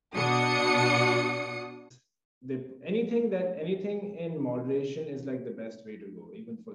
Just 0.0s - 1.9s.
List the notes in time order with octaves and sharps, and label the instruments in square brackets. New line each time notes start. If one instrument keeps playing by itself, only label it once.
[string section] B2 D4 F#4 D#6 C#7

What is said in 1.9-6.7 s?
they anything that anything in moderation is like the best way to go even for